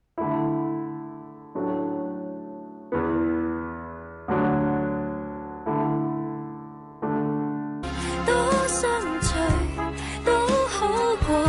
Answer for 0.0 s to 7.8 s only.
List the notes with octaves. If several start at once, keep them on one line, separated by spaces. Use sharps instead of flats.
D3 A3 E4
A2 F#3 A3 D4
E2 E3 B3
D2 D3 F#3 D4
D3 A3 E4
D3 A3 D4